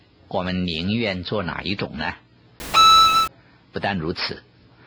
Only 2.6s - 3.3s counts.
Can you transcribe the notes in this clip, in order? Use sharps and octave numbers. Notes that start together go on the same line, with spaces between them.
E6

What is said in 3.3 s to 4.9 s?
不但如此，